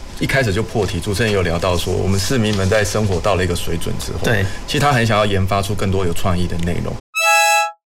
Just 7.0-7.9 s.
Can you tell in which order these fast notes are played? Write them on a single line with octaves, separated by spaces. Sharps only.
E6 E5 G#5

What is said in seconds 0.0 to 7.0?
一开始就破题，主持人有聊到说，我们市民们在生活到了一个水准之后，对，其实他很想要研发出更多有创意的内容。